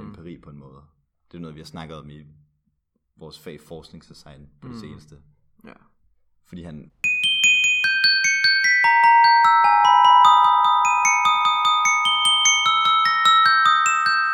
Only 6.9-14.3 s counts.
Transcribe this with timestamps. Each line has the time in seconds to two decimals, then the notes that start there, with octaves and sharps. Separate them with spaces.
7.04 D#7
7.24 G7
7.44 D#7
7.64 D#7
7.84 G6
8.04 G6
8.24 C#7
8.44 G6
8.64 B6
8.84 A#5
9.04 A#5
9.24 G6
9.45 E6
9.64 G#5
9.85 B5
10.05 B5
10.25 D#6
10.44 D#6
10.65 D#6
10.85 D#7
11.05 C#7
11.25 D#6
11.45 D#6
11.65 D#6
11.85 C#7
12.05 G7
12.25 G7
12.45 C#7
12.66 E6
12.85 E6
13.05 A#6
13.25 E6
13.46 G6
13.66 D#6
13.86 E7
14.06 G6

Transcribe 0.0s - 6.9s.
empiri på en måde. Det er noget, vi har snakket om i vores fag forskningsdesign på det mm. seneste. Ja. Fordi han,